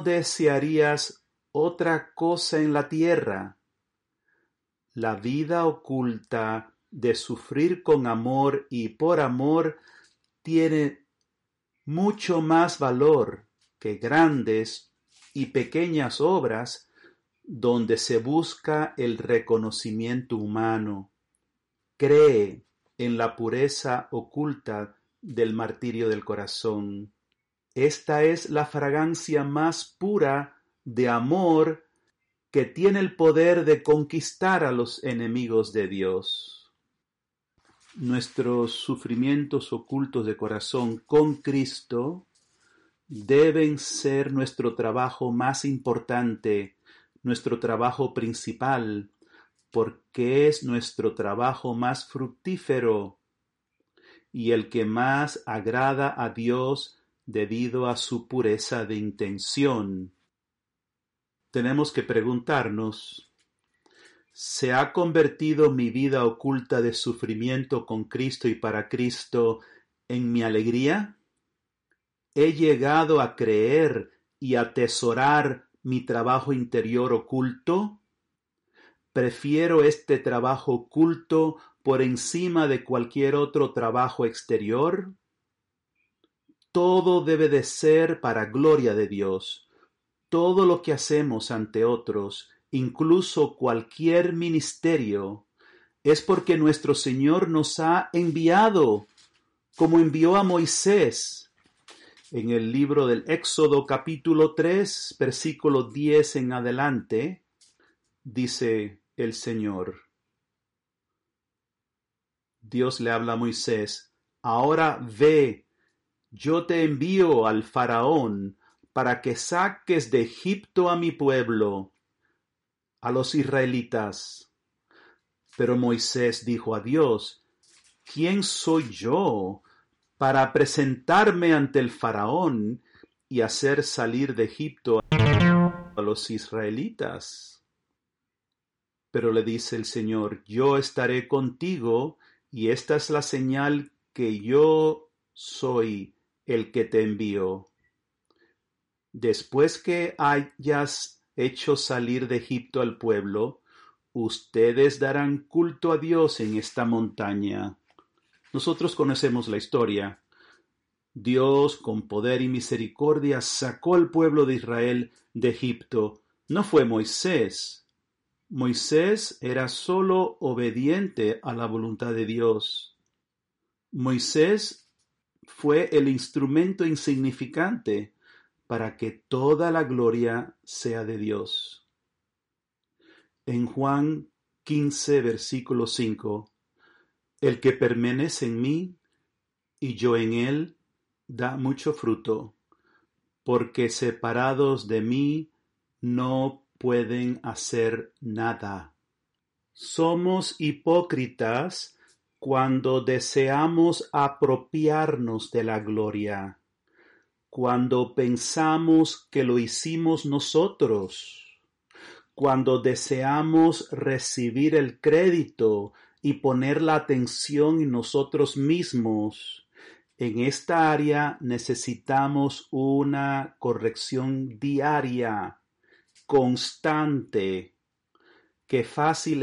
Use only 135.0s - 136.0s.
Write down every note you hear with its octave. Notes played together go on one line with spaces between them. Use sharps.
D#3
A2
D3
G#2
F3